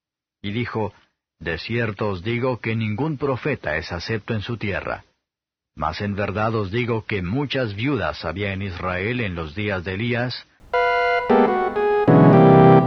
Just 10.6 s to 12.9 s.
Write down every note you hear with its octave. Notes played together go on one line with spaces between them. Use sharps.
B4 F5
G#3 A#3 B3 G4 A4
F#4
G#4
B2 D3 E3 F#3 G#3 C#4
C3 E3 G3 A#3 G4